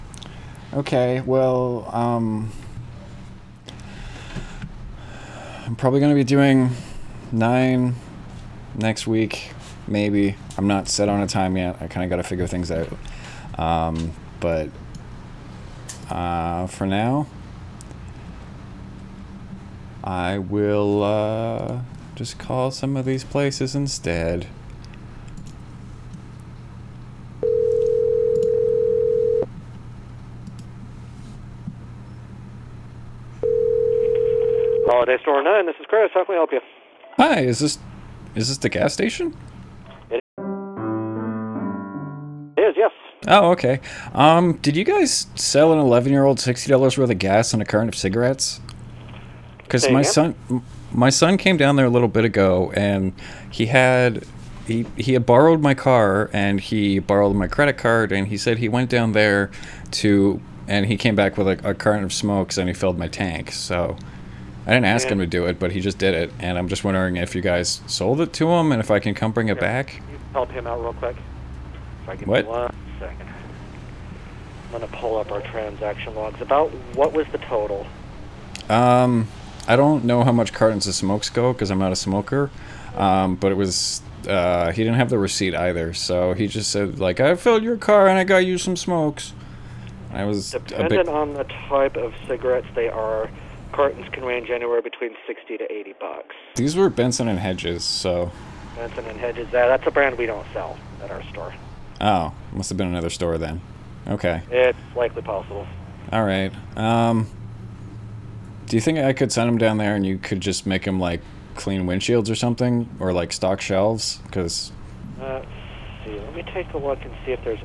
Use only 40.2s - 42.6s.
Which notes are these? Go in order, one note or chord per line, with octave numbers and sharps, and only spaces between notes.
G3
A2
A3
G2
D3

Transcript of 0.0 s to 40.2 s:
Okay, well, um. I'm probably going to be doing nine next week, maybe. I'm not set on a time yet. I kind of got to figure things out. Um, but uh, for now, I will uh, just call some of these places instead. Holiday Store 9, this is Chris. How can we help you? Hi, is this is this the gas station? It